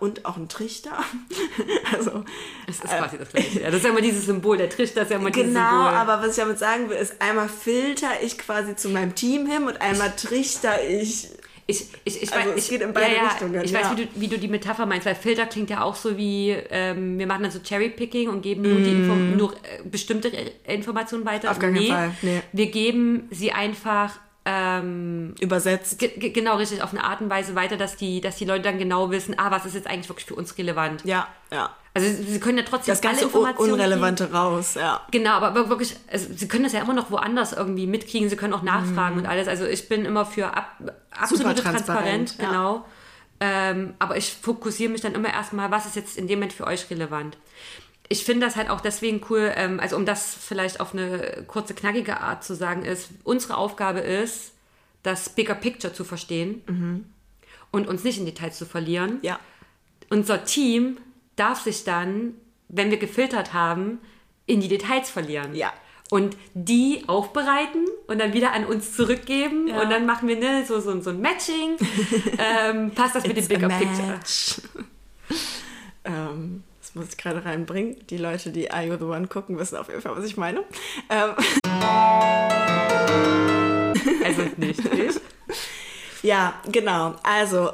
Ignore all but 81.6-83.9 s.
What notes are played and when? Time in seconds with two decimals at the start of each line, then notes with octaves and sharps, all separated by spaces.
81.64 F#3
81.81 A3
82.21 C#5
82.50 E5
82.68 F3
82.89 A#4
83.07 G#2
83.24 F4
83.48 E5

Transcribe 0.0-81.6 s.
und auch ein Trichter. also, das ist quasi äh, das Gleiche. Ja, das ist ja immer dieses Symbol. Der Trichter ist ja immer dieses genau, Symbol. Genau, aber was ich damit sagen will, ist, einmal filter ich quasi zu meinem Team hin und einmal trichter ich ich, ich, ich also weiß, es geht in beide ja, ja, Richtungen. Ich weiß, wie du, wie du die Metapher meinst, weil Filter klingt ja auch so wie, ähm, wir machen dann so Cherry-Picking und geben nur, die Info nur äh, bestimmte Informationen weiter. Auf gar keinen nee, Fall. Nee. Wir geben sie einfach ähm, übersetzt. Ge genau, richtig, auf eine Art und Weise weiter, dass die, dass die Leute dann genau wissen, ah, was ist jetzt eigentlich wirklich für uns relevant. Ja, ja. Also sie können ja trotzdem das ganze alle Informationen Unrelevante raus, ja. Genau, aber wirklich, also sie können das ja immer noch woanders irgendwie mitkriegen, sie können auch nachfragen Mhm. und alles. Also ich bin immer für ab, absolute transparent, Transparenz, ja. genau. Ähm, aber ich fokussiere mich dann immer erstmal, was ist jetzt in dem Moment für euch relevant. Ich finde das halt auch deswegen cool, ähm, also um das vielleicht auf eine kurze, knackige Art zu sagen, ist, unsere Aufgabe ist, das Bigger Picture zu verstehen und uns nicht in Details zu verlieren. Ja. Unser Team darf sich dann, wenn wir gefiltert haben, in die Details verlieren. Ja. Und die aufbereiten und dann wieder an uns zurückgeben. Ja. Und dann machen wir ne, so, so, so ein Matching. ähm, passt das mit dem Bigger Picture? ähm, das muss ich gerade reinbringen. Die Leute, die Are You The One gucken, wissen auf jeden Fall, was ich meine. Ähm,